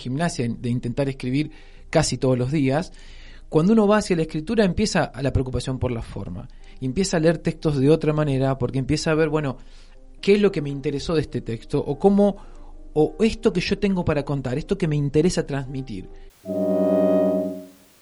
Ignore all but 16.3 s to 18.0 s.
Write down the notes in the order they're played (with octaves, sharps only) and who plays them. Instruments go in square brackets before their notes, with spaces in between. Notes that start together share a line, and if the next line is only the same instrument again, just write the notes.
[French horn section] G2 F#3 C#4 D#5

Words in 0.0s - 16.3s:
gimnasia de intentar escribir casi todos los días. Cuando uno va hacia la escritura empieza la preocupación por la forma y empieza a leer textos de otra manera porque empieza a ver, bueno, qué es lo que me interesó de este texto o cómo, o esto que yo tengo para contar, esto que me interesa transmitir,